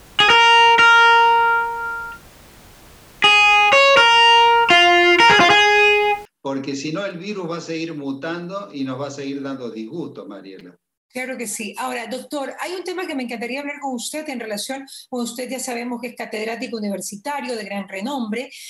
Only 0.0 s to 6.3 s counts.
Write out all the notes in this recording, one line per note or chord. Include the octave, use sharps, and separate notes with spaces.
G#4
A#4
A#4
G#4
C#5
A#4
F4
A#4
G#4
F4
G#4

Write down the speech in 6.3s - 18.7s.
porque si no el virus va a seguir mutando y nos va a seguir dando disgusto, Mariela. Claro que sí. Ahora, doctor, hay un tema que me encantaría hablar con usted en relación con usted, ya sabemos que es catedrático universitario de gran renombre,